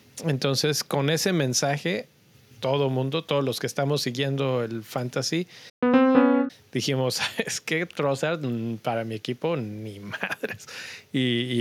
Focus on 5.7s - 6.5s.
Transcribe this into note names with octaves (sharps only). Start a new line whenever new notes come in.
B3
C4
B3 C#4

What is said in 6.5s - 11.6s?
dijimos, es que Trossard mm, para mi equipo ni madres. Y,